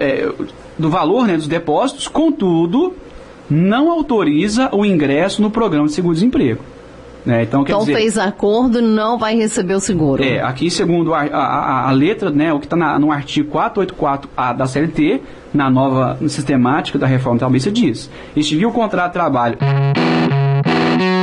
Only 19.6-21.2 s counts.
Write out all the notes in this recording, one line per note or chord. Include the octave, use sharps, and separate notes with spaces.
C#3
E3 B3 E4 G4
C#3
E3 B3 E4 G4
F#3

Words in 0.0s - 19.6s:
é, do valor né, dos depósitos, contudo, não autoriza o ingresso no programa de seguro-desemprego. Né? Então, então dizer, fez acordo, não vai receber o seguro. É, aqui segundo a, a, a letra, né, o que está no artigo 484A da CLT, na nova sistemática da reforma trabalhista diz, extinguiu o contrato de trabalho